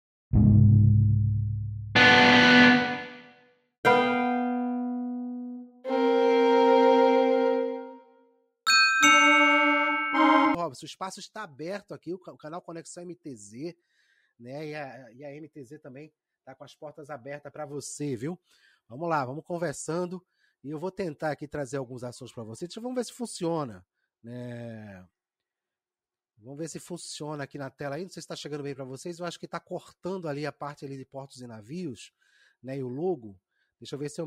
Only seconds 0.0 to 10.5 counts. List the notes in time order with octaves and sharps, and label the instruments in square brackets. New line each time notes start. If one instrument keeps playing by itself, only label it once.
[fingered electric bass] C2 G#2 C#3
[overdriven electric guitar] B3 D4
[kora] B3 F5 G5
[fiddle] C4 A#4
[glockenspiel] E6 G6 D#7
[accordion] D4 [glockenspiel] E6 C#7 F7
[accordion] C#4 D#4 C6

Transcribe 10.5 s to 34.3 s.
Robson? O espaço está aberto aqui, o canal Conexão MTZ né? E a, e a MTZ também está com as portas abertas para você, viu? Vamos lá, vamos conversando e eu vou tentar aqui trazer alguns assuntos para vocês. Vamos ver se funciona, né? Vamos ver se funciona aqui na tela aí. Não sei se está chegando bem para vocês. Eu acho que está cortando ali a parte ali de portos e navios, né? E o logo. Deixa eu ver se eu